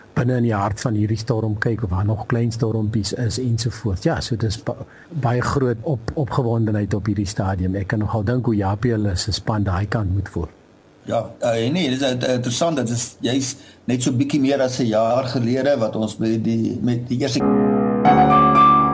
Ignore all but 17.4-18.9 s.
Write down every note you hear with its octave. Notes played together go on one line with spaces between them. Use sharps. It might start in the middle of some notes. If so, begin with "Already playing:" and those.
Already playing: C#2 B2 G#3 C#4
D2 D3 F#3 C#4 F#5
F#5
D6
D6